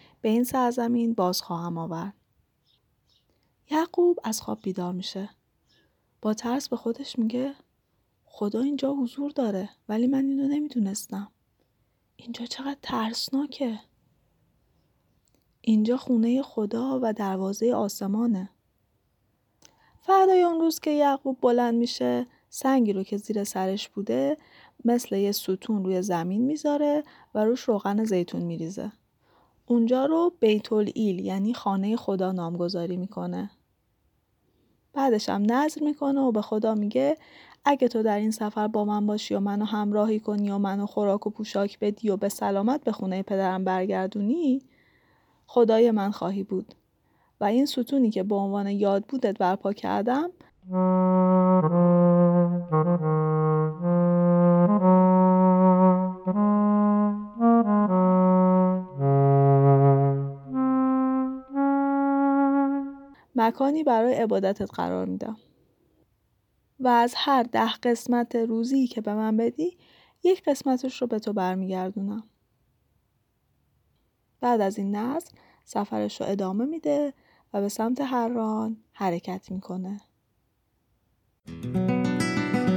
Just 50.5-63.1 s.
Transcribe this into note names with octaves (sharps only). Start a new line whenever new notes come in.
F#3
D#3
F3
D#3
F3
D#3
F3
G#3
F#3
F#3
G#3
A#3
G#3
F#3
C#3
C4
C#4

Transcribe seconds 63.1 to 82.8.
مکانی برای عبادتت قرار میدم و از هر ده قسمت روزی که به من بدی یک قسمتش رو به تو برمیگردونم بعد از این نظر سفرش رو ادامه میده و به سمت هران حرکت می‌کنه